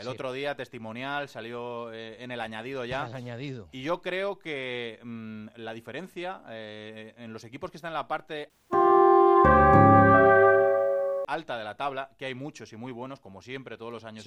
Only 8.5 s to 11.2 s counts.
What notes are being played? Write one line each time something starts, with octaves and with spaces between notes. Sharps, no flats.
F4 G4
D2 G4 C5 C#5
G#2 F3 C#4 C#5
E5